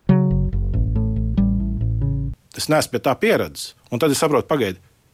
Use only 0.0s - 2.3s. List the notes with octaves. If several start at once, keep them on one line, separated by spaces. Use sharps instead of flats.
C#3 F#3
F#1
F#1
A1
A2
A1
A1 G3
A2
A1
C#3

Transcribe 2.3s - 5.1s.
es neesmu pie tā pieredzes. Un tad es saprotu, pagaidi,